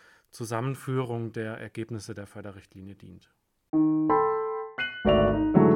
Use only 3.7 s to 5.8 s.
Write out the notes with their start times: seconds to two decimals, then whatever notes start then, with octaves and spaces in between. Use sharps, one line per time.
3.73 D#3
4.09 A4 G5 A5 B5 C6
4.78 F#6 C7 D#7 F#7
5.05 G#1 D2 F#4 D5 E5 F7
5.33 D#4
5.54 G#2 D3 E3 F#3 G#3 A3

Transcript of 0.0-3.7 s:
Zusammenführung der Ergebnisse der Förderrichtlinie dient.